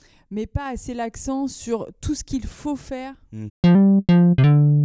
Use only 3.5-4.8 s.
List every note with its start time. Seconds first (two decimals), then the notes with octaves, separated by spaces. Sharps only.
3.64 F3
3.75 G3
4.09 F3
4.38 C3
4.44 D3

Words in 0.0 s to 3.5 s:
met pas assez l'accent sur tout ce qu'il faut faire Mm.